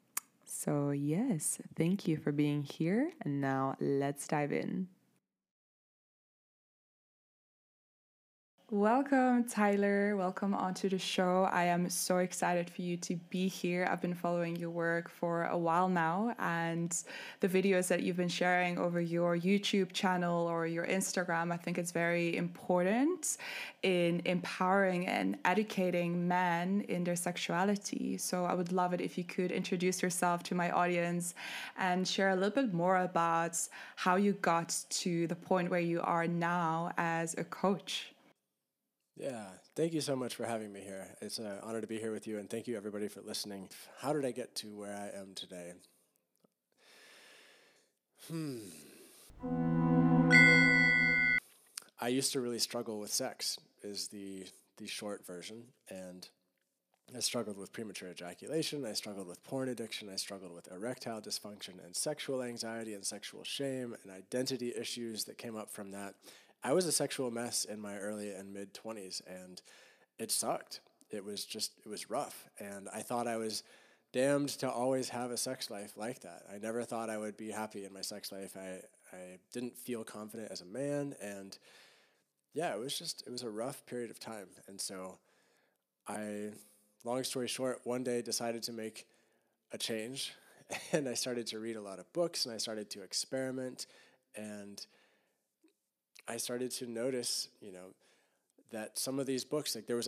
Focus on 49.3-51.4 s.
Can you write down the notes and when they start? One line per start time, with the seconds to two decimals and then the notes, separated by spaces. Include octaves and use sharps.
49.41 E3 B3 C4
50.31 F#6 B6 C7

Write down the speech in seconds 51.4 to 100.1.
I used to really struggle with sex, is the the short version, and I struggled with premature ejaculation. I struggled with porn addiction. I struggled with erectile dysfunction and sexual anxiety and sexual shame and identity issues that came up from that. I was a sexual mess in my early and mid 20s, and it sucked it was just it was rough. And i thought i was damned to always have a sex life like that. I never thought i would be happy in my sex life. I i didn't feel confident as a man. And yeah it was just it was a rough period of time. And so i long story short one day decided to make a change. And i started to read a lot of books and i started to experiment. And i started to notice you know that some of these books like there was